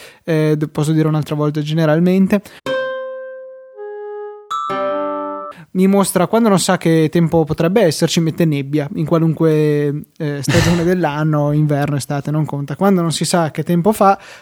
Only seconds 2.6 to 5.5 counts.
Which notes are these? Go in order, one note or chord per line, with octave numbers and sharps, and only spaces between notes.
C5
G#4
D6 E6
G3 C4
D4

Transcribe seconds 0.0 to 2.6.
eh, posso dire un'altra volta, generalmente